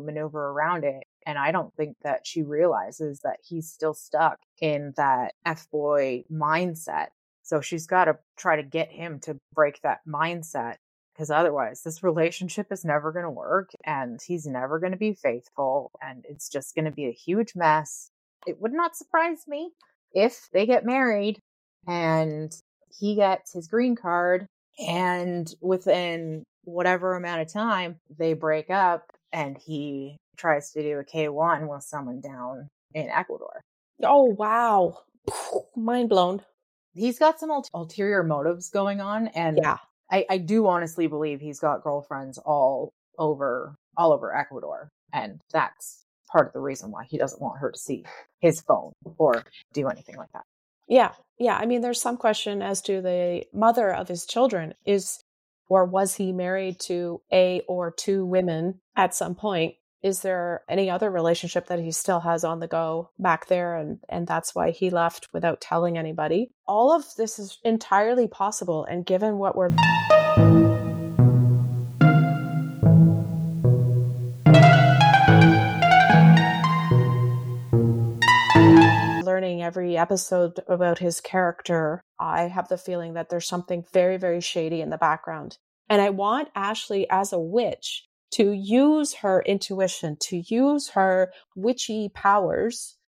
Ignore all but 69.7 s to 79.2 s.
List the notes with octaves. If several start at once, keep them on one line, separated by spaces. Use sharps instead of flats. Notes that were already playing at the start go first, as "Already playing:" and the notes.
Already playing: A2 E3
A#5
A5
D#5
A2 E3
B2
C3 D#3 F5
A2 E3
B2
C3 D#3 F5
E5
F5
F#5
G#5
G5
A2 E3 F#5
G5
F5
F#5
G5
A2 E3 G#5
A#5
C6
B2
A#2
A#5
B5
A5
A2 E3 A#5
G#5
A5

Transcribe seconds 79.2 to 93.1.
learning every episode about his character, I have the feeling that there's something very, very shady in the background. And I want Ashley as a witch to use her intuition, to use her witchy powers